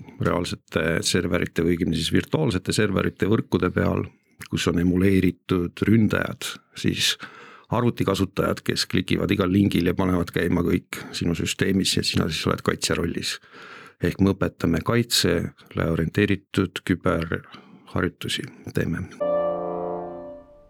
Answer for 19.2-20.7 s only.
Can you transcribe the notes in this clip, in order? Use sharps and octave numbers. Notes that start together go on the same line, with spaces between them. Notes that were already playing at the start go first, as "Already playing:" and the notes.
Already playing: F2 D3 F3 D5
D5